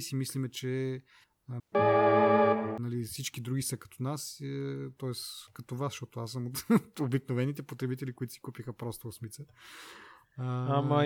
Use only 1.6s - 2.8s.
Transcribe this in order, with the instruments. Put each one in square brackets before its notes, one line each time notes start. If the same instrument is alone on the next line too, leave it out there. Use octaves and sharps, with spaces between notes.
[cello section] A2 [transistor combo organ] G#4 D5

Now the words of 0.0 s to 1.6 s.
си мислиме, че а,